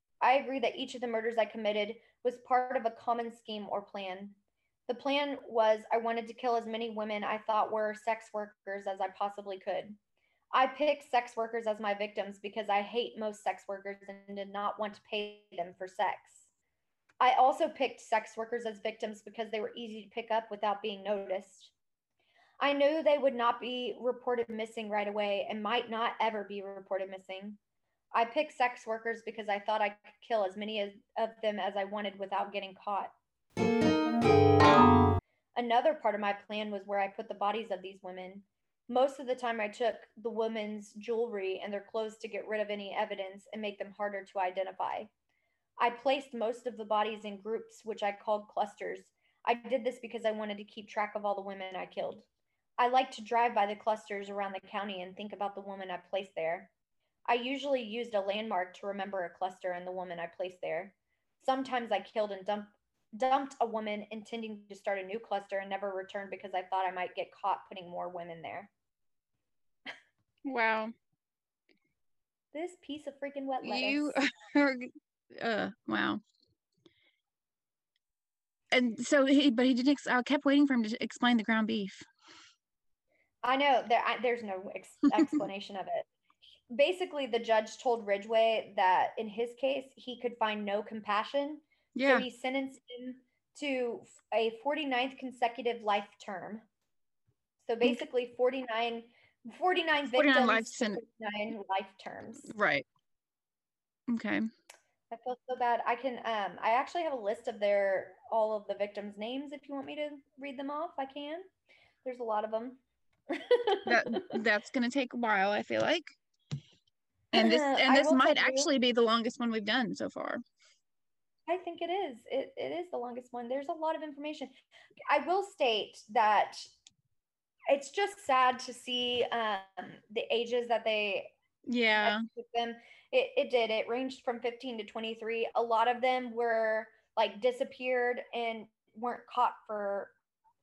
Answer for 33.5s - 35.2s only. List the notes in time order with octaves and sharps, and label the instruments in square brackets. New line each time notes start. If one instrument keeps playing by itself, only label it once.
[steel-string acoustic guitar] A#3 A4
[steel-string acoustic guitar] D#4 [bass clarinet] A#4
[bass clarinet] A#3
[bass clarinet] G2 [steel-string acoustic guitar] D3 G#4 G5
[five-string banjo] A3 A#3 [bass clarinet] D4 [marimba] C6 A#6
[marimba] F#2 D#6 [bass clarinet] B3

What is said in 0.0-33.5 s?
I agree that each of the murders I committed was part of a common scheme or plan. The plan was I wanted to kill as many women I thought were sex workers as I possibly could. I picked sex workers as my victims because I hate most sex workers and did not want to pay them for sex. I also picked sex workers as victims because they were easy to pick up without being noticed. I knew they would not be reported missing right away and might not ever be reported missing. I picked sex workers because I thought I could kill as many as, of them as I wanted without getting caught.